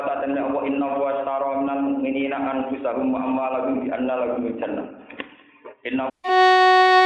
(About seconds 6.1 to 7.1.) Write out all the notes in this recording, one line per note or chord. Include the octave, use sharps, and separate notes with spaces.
F#4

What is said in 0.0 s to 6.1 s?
ta'ala wa inna wa tara minal mu'minina anfusahum wa amwalahum bi anna lahum jannah. Inna